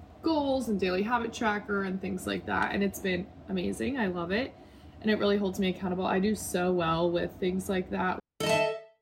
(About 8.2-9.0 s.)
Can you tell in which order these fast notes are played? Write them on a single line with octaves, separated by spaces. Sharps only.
A4 D#5 A5 E5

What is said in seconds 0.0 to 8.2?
goals and daily habit tracker and things like that. And it's been amazing. I love it. And it really holds me accountable. I do so well with things like that.